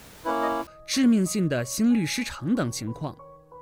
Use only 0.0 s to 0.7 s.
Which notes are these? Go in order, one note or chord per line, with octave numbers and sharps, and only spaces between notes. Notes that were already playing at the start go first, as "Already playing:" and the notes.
A#3 C#4 E4 B4
D#5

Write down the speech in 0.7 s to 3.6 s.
致命性的心律失常等情况。